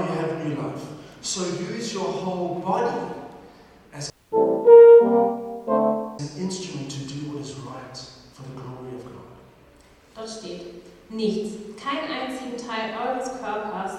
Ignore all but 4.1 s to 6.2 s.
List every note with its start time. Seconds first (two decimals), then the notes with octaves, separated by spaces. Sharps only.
4.32 A2 E3 G3 C4 A4
4.66 A#4
5.00 C3 G3 A#3
5.68 D3 A3 C4 C5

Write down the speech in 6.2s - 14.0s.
an instrument to do what is right for the glory of God. Dort steht, nichts, keinen einzigen Teil eures Körpers